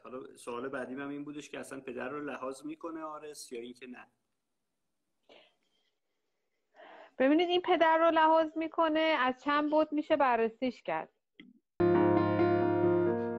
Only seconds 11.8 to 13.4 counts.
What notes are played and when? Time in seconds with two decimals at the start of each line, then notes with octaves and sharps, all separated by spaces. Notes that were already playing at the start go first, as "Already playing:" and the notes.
Already playing: G#2 F3 F4
11.95 G#2
12.17 F4
12.39 F4
12.62 G#2
12.83 F3
13.06 A#3